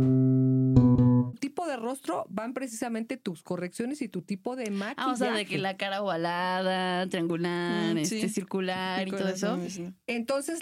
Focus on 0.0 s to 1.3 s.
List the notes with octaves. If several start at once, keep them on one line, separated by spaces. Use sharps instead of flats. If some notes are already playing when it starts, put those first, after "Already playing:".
Already playing: C3
B2
B2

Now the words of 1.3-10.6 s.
tipo de rostro, van precisamente tus correcciones y tu tipo de maquillaje. Ah, o sea, de que la cara ovalada, triangular, Mm, este, sí. circular y todo eso. Entonces,